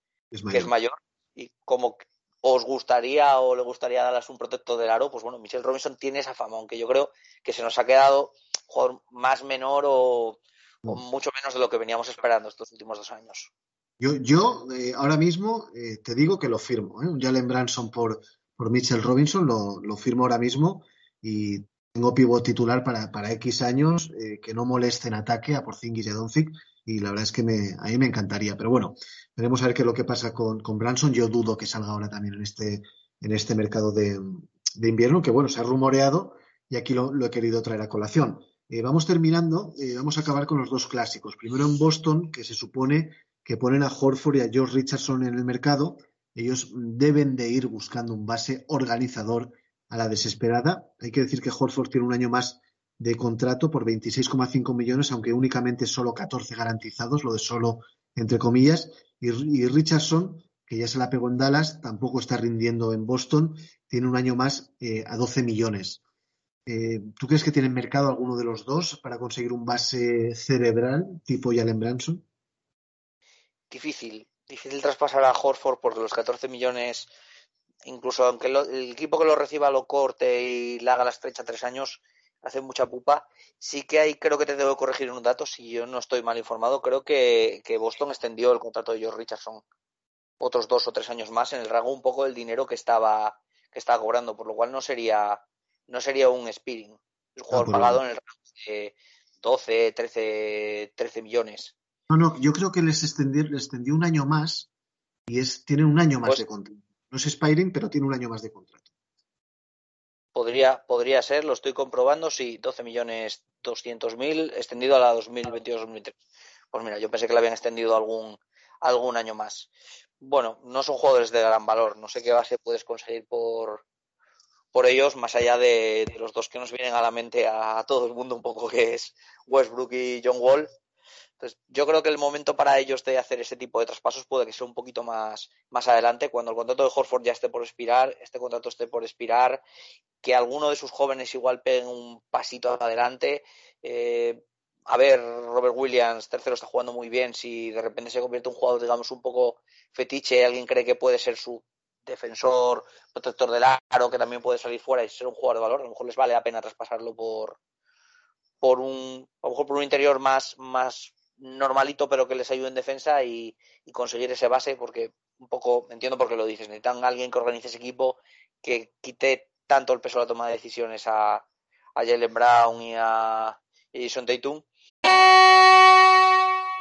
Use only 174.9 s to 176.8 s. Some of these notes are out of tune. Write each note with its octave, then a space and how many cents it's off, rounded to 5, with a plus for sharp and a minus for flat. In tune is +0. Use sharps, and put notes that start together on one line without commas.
F#4 +20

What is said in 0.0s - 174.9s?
que es mayor y como os gustaría o le gustaría darles un protector del aro, pues bueno, Michelle Robinson tiene esa fama, aunque yo creo que se nos ha quedado jugador más menor o, mucho menos de lo que veníamos esperando estos últimos dos años. Yo, yo eh, ahora mismo eh, te digo que lo firmo, ¿eh? un Jalen Branson por, por Mitchell Robinson, lo, lo, firmo ahora mismo y tengo pivot titular para, para X años eh, que no moleste en ataque a Porzingis y a Doncic y la verdad es que me, a mí me encantaría. Pero bueno, veremos a ver qué es lo que pasa con, con Branson. Yo dudo que salga ahora también en este, en este mercado de, de invierno, que bueno, se ha rumoreado y aquí lo, he querido traer a colación. Eh, vamos terminando, eh, vamos a acabar con los dos clásicos. Primero en Boston, que se supone que ponen a Horford y a George Richardson en el mercado. Ellos deben de ir buscando un base organizador a la desesperada. Hay que decir que Horford tiene un año más de contrato por 26,5 millones, aunque únicamente solo 14 garantizados, lo de solo entre comillas, y, Richardson, que ya se la pegó en Dallas, tampoco está rindiendo en Boston, tiene un año más eh, a 12 millones. Eh, ¿Tú crees que tienen mercado alguno de los dos para conseguir un base cerebral tipo Jalen Branson? Difícil, difícil traspasar a Horford porque los 14 millones, incluso aunque el equipo que lo reciba lo corte y le haga la estrecha tres años, hace mucha pupa. Sí que hay, creo que te debo corregir un dato, si yo no estoy mal informado, creo que, que Boston extendió el contrato de George Richardson otros dos o tres años más en el rango un poco del dinero que estaba, que estaba cobrando, por lo cual no sería, no sería un speeding. Es un jugador ah, pagado en el rango de 12, 13, 13 millones. No, no, yo creo que les extendió, les extendió un año más y es, tiene un año más pues de contrato. No es Spiring, pero tiene un año más de contrato. Podría, podría ser, lo estoy comprobando, sí, 12 millones 200 mil extendido a la 2022-2023. Pues mira, yo pensé que le habían extendido algún, algún año más. Bueno, no son jugadores de gran valor, no sé qué base puedes conseguir por, por ellos, más allá de los dos que nos vienen a la mente a todo el mundo un poco, que es Westbrook y John Wall. Entonces, yo creo que el momento para ellos de hacer ese tipo de traspasos puede que sea un poquito más, más adelante, cuando el contrato de Horford ya esté por expirar, este contrato esté por expirar, que alguno de sus jóvenes igual peguen un pasito adelante. Eh, a ver, Robert Williams, tercero, está jugando muy bien. Si de repente se convierte en un jugador, digamos, un poco fetiche, alguien cree que puede ser su defensor, protector del aro, que también puede salir fuera y ser un jugador de valor, a lo mejor les vale la pena traspasarlo por, por un, a lo mejor por un interior más, más normalito, pero que les ayude en defensa y, conseguir ese base, porque un poco, entiendo por qué lo dices, necesitan alguien que organice ese equipo, que quite tanto el peso de la toma de decisiones a, a Jalen Brown y a Jason Tatum,